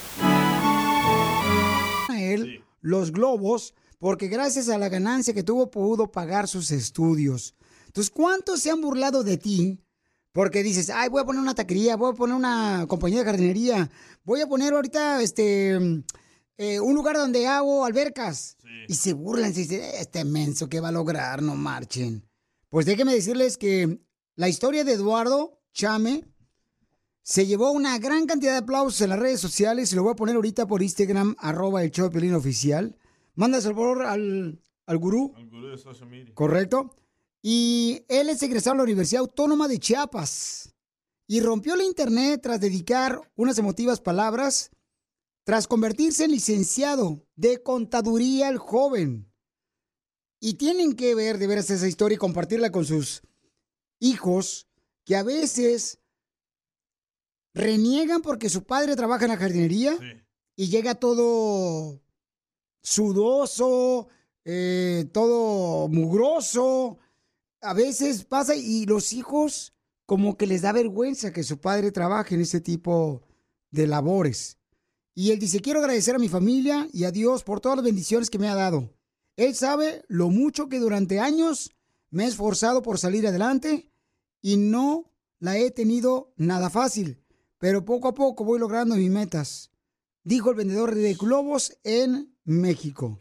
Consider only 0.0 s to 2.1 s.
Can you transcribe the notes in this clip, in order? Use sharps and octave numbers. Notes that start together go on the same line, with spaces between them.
D3 F#3 B3 E4 G#5 B5
D3 G#3 D4 A5 C#6
E2 B2 A3
F#2 C#3 G#3 C#4 B5 D6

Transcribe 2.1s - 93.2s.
a él los globos, porque gracias a la ganancia que tuvo pudo pagar sus estudios. Entonces, ¿cuántos se han burlado de ti? Porque dices, ay, voy a poner una taquería, voy a poner una compañía de jardinería, voy a poner ahorita este eh, un lugar donde hago albercas. Y se burlan, se dicen, este menso, ¿qué va a lograr? No marchen. Pues déjenme decirles que la historia de Eduardo Chame se llevó una gran cantidad de aplausos en las redes sociales y lo voy a poner ahorita por Instagram, arroba el show de Piolín oficial. Manda favor al, al gurú, El gurú de social media. ¿correcto? Y él es egresado a la Universidad Autónoma de Chiapas y rompió la internet tras dedicar unas emotivas palabras tras convertirse en licenciado de contaduría el joven. Y tienen que ver de veras esa historia y compartirla con sus hijos que a veces reniegan porque su padre trabaja en la jardinería y llega todo sudoso, eh, todo mugroso. A veces pasa y los hijos como que les da vergüenza que su padre trabaje en ese tipo de labores. Y él dice, quiero agradecer a mi familia y a Dios por todas las bendiciones que me ha dado. Él sabe lo mucho que durante años me he esforzado por salir adelante y no la he tenido nada fácil, pero poco a poco voy logrando mis metas, dijo el vendedor de globos en México.